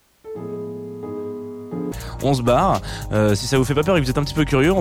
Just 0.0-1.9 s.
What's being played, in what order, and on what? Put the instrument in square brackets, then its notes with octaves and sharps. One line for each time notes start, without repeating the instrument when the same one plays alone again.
[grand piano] A4
A2 F3 G#3 B3 G#4
G#2 G#3 B3 G#4
D3 F3 B3 G#4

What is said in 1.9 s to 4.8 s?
on se barre. Si ça vous fait pas peur et que vous êtes un petit peu curieux, on